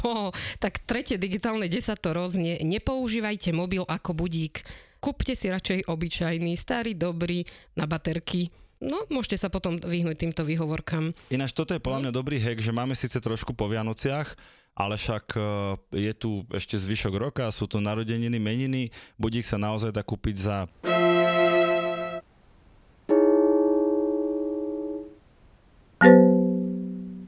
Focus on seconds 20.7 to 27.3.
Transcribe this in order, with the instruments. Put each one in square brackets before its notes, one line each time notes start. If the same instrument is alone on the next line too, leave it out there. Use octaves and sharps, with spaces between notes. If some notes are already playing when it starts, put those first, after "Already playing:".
[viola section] F3 E5
[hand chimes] D#4 E4 G#4 C#5
[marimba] F#3 B3 G4 B4 C5